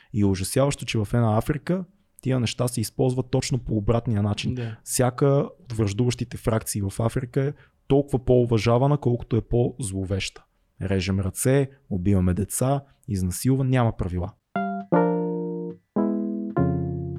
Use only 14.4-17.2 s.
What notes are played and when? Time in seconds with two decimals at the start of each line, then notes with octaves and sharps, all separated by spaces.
14.56 G3 F5
14.92 F3 D4 F4 A#4
15.96 G#3 B3 E4
16.56 F2 C#3 F4